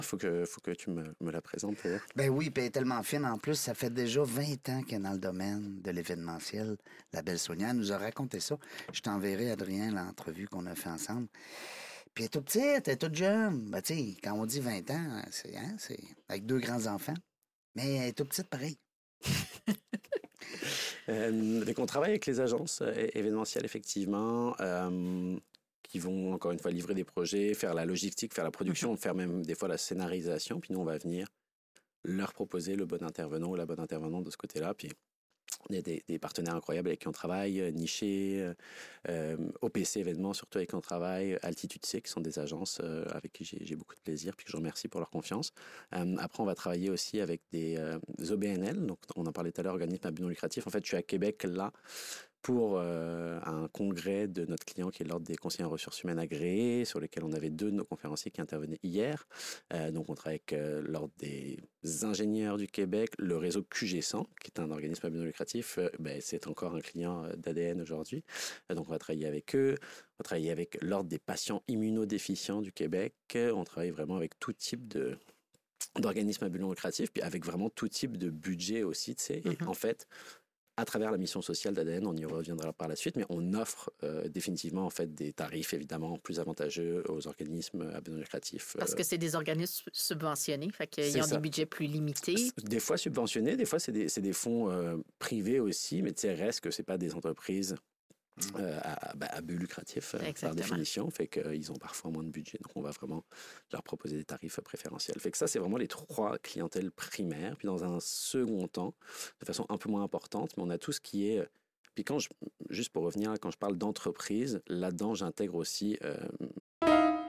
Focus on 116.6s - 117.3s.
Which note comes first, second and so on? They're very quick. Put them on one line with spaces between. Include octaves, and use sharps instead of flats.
E4 D#4 F5